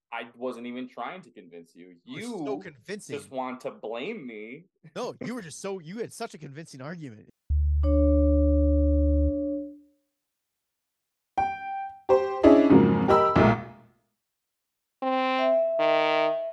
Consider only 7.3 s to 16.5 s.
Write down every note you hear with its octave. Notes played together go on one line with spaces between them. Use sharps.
D2
D4 C#5
G5
G4 C5
C#4 D4 E4 G#4 D#5
F2 G#2 C#3 F3 F#3 A#3
G4 A#4 D#5 B5 E6
B1 A#2 G#3 A3
C4
E5
D#3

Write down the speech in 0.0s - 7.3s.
I wasn't even trying to convince you. You You so convincing. just want to blame me. No, you were just so you had such a convincing argument.